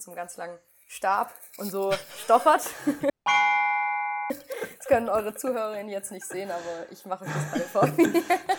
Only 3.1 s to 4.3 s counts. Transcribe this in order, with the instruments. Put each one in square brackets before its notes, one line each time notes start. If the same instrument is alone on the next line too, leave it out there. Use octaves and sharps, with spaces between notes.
[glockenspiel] G#5 B5 C#6 F#6 C7 D7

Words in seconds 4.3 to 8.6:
Das können eure Zuhörerinnen jetzt nicht sehen, aber ich mache euch das gerade vor, wie,